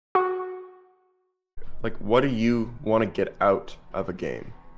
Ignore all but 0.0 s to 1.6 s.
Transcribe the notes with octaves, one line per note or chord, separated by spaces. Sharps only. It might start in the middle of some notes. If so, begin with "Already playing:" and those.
F#4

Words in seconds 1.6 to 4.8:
Like, what do you want to get out of a game?